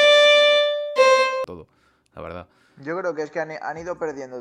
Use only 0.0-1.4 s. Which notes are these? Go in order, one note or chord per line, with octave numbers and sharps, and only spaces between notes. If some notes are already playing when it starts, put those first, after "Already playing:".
Already playing: D5
C5